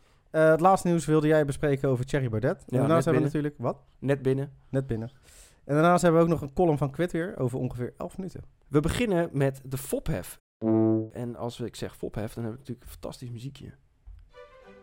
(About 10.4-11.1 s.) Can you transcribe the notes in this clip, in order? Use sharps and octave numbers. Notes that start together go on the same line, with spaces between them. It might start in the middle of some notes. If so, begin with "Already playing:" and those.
A2